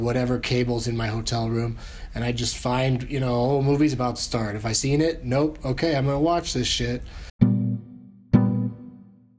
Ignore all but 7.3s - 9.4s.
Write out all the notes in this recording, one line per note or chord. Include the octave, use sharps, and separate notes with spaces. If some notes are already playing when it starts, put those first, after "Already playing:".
A#2 G3 B3
A#2 G3 B3